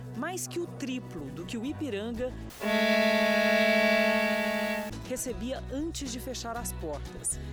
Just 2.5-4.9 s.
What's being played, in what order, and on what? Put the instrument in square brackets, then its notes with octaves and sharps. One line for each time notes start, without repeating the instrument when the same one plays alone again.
[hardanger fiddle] G#3 A3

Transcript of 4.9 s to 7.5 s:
recebia antes de fechar as portas.